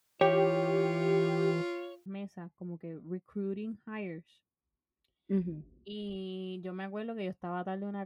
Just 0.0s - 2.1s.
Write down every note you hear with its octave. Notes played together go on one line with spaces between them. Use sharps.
E3 F4 G4 C#5